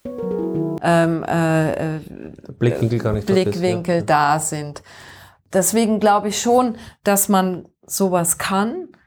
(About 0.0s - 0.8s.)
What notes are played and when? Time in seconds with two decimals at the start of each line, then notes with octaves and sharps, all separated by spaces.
0.05 B3 C#5
0.18 A#4
0.23 F#3
0.31 G#4
0.39 E4 F#4
0.55 D#3 E4